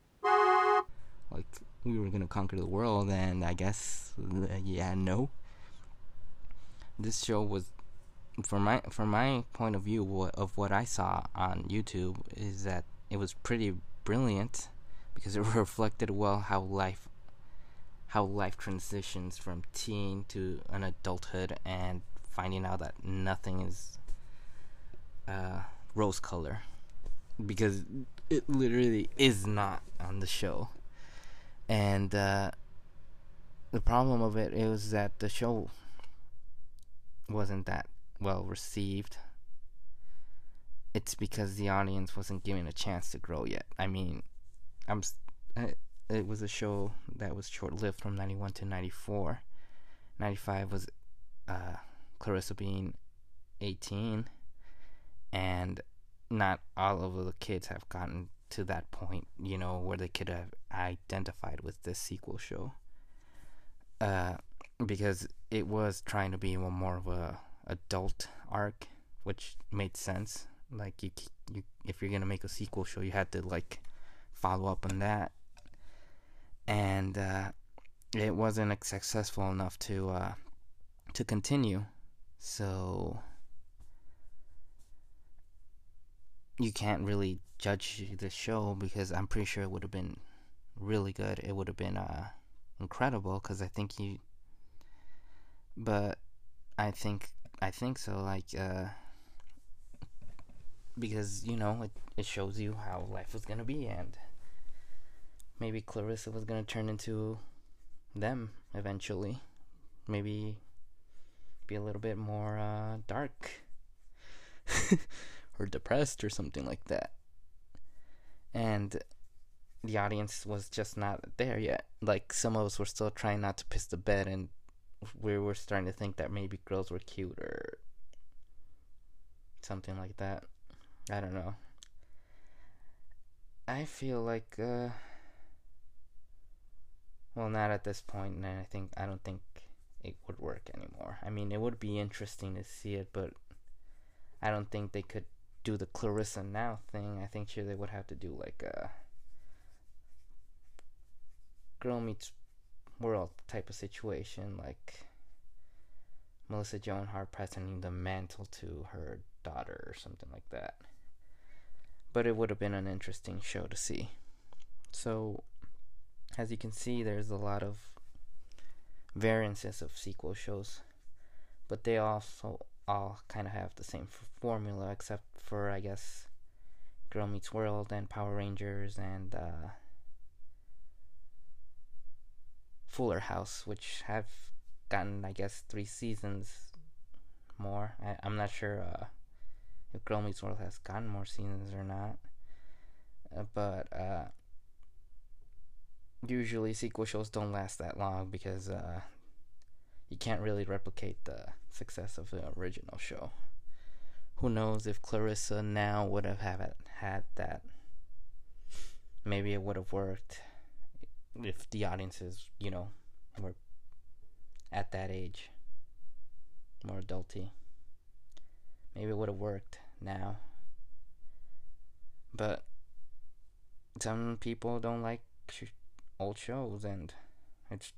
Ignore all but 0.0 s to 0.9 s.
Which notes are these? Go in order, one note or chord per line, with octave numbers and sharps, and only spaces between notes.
F#4 G#4 C6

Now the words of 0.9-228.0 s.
like we were gonna conquer the world and i guess yeah no this show was from my from my point of view of what i saw on youtube is that it was pretty brilliant because it reflected well how life how life transitions from teen to an adulthood and finding out that nothing is uh, rose color because it literally is not on the show. And uh, the problem of it is that the show wasn't that well received. It's because the audience wasn't given a chance to grow yet. I mean, I'm it was a show that was short-lived from 91 to 94. 95 was uh, Clarissa being 18 and not all of the kids have gotten to that point, you know, where they could have identified with this sequel show. Uh, because it was trying to be more of a adult arc, which made sense. Like you, you, if you're gonna make a sequel show, you had to like follow up on that, and uh, it wasn't successful enough to uh, to continue. So you can't really judge the show because I'm pretty sure it would have been really good. It would have been uh, incredible because I think you. But I think I think so. Like uh, because you know it it shows you how life was gonna be and maybe Clarissa was gonna turn into them eventually. Maybe be a little bit more uh, dark. or depressed or something like that. And the audience was just not there yet. Like some of us were still trying not to piss the bed and we were starting to think that maybe girls were cute or something like that. I don't know. I feel like uh well not at this point and I think I don't think it would work anymore. I mean, it would be interesting to see it, but I don't think they could do the Clarissa Now thing, I think sure they would have to do like a Girl Meets World type of situation, like Melissa Joan Hart passing the mantle to her daughter or something like that. But it would have been an interesting show to see. So, as you can see, there's a lot of variances of sequel shows, but they also all kind of have the same formula, except for, I guess, Girl Meets World and Power Rangers and uh, Fuller House, which have gotten, I guess, three seasons more. I, am not sure uh, if Girl Meets World has gotten more seasons or not. Uh, but uh, usually sequel shows don't last that long because uh, you can't really replicate the success of the original show. Who knows if Clarissa now would have have had that? Maybe it would have worked if the audiences, you know, were at that age, more adulty. Maybe it would have worked now. But some people don't like sh- old shows, and it's